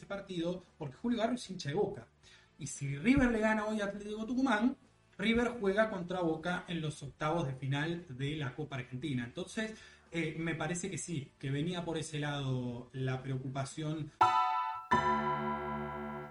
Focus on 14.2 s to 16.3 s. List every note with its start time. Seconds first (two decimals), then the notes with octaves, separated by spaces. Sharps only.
14.21 F#5 A5 B5 D#6 E6
14.91 D2 B5 A6